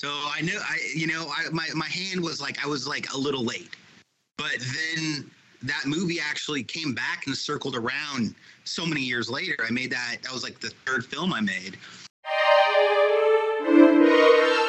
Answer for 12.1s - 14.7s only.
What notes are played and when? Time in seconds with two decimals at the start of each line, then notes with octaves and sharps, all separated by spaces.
12.22 D5 D#5 G5 A#5 C6
12.64 G#4 D5
13.04 A4
13.59 D4 E4 C5
13.97 A#4 B4 D#5 A#5 C6 C#6
14.31 A5 E6 F6 G6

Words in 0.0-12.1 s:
So I knew I you know I my my hand was like I was like a little late. But then that movie actually came back and circled around so many years later. I made that that was like the third film I made.